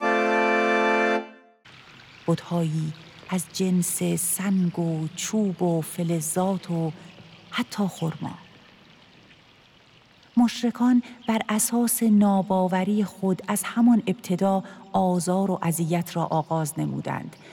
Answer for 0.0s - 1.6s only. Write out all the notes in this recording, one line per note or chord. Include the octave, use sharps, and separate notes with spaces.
A3 C4 F4 D5 A5 D6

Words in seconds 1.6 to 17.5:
بودهایی از جنس سنگ و چوب و فلزات و حتی خرما. مشرکان بر اساس ناباوری خود از همان ابتدا آزار و اذیت را آغاز نمودند